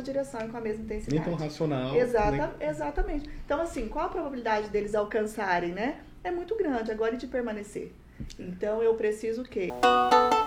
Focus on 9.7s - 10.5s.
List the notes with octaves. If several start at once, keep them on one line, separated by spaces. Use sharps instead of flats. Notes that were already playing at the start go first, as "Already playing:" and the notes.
Already playing: B2
B3 F#4
B3 A4
A4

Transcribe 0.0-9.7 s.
direção e com a mesma intensidade. Nem tão racional. Exata, nem... Exatamente. Então, assim, qual a probabilidade deles alcançarem, né? É muito grande. Agora, de permanecer. Então, eu preciso o quê?